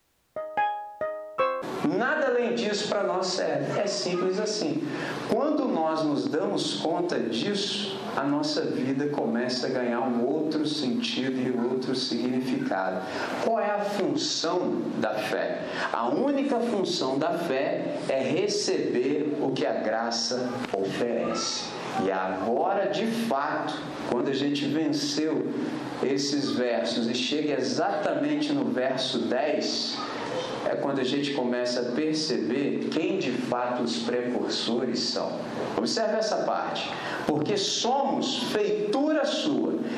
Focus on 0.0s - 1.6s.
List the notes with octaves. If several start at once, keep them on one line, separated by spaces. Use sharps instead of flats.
D#5
G#5
D#5
C5 C#6 E6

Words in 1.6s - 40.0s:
Nada além disso para nós serve. É simples assim. Quando nós nos damos conta disso, a nossa vida começa a ganhar um outro sentido e outro significado. Qual é a função da fé? A única função da fé é receber o que a graça oferece. E agora, de fato, quando a gente venceu esses versos e chega exatamente no verso 10, é quando a gente começa a perceber quem de fato os precursores são. Observe essa parte. Porque somos feitura sua,